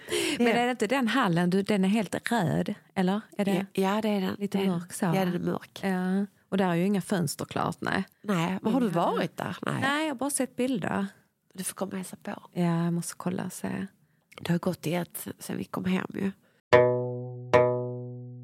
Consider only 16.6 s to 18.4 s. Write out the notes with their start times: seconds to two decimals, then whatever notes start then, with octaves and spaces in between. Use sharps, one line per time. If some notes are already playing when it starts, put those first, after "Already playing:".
16.73 B2
17.53 B2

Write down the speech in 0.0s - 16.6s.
det Men är det inte den hallen, du, den är helt röd? Eller? Är det? ja, ja, det är den. Lite mörk så. Ja, den är mörk. Ja. Och där är ju inga fönster klart, nej. Nej, men har du varit där? Nej. Nej, jag har bara sett bilder. Du får komma och hälsa på. Ja, jag måste kolla och se. Det har gått i ett sen- vi kom hem ju.